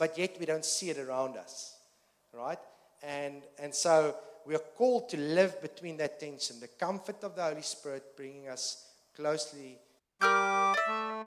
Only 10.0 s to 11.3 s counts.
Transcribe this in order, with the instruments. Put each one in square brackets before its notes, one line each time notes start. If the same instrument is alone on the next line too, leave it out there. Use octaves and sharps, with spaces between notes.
[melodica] G3 G4 D6 [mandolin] A#4 F6 G6
[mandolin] D5 E5
[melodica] A3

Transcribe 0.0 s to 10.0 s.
but yet we don't see it around us right? And, and so we are called to live between that tension the comfort of the Holy Spirit bringing us closely